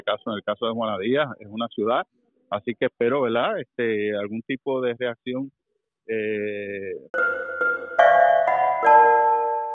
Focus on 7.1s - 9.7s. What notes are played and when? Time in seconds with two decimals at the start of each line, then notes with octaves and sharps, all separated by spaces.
7.14 B4 C5
7.61 B4
7.99 C5 D5 E5 F5 G#5 C#6
8.47 D#5 F#5 B5
8.83 A#4 D5 A5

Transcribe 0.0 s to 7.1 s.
caso, en el caso de Juanadía, es una ciudad, así que espero ¿verdad? Este, algún tipo de reacción eh,